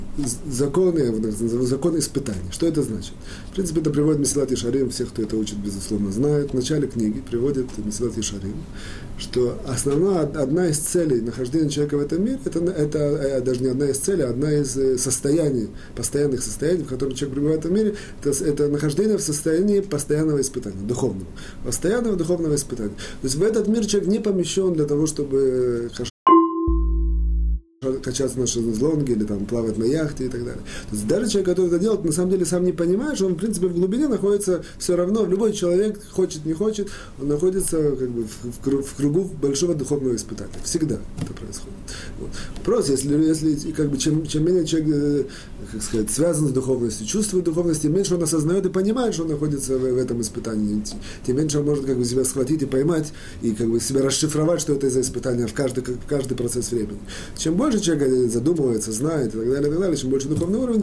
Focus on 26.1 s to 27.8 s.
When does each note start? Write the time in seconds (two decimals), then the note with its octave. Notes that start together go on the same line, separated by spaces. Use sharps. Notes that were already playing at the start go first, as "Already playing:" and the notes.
26.27 E4 F#4 C6
26.68 A1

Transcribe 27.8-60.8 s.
качаться на шезлонге или там, плавать на яхте и так далее. То есть даже человек, который делает, на самом деле сам не понимает, что он, в принципе, в глубине находится все равно, любой человек, хочет, не хочет, он находится как бы, в, в кругу большого духовного испытания. Всегда это происходит. Вот. Просто, если, если как бы, чем, чем менее человек, э, как сказать, связан с духовностью, чувствует духовность, тем меньше он осознает и понимает, что он находится в, в этом испытании, тем меньше он может как бы, себя схватить и поймать, и как бы себя расшифровать, что это за испытание в каждый, в каждый процесс времени. Чем больше человек задумывается, знает и так далее, и так далее, чем больше духовный уровень,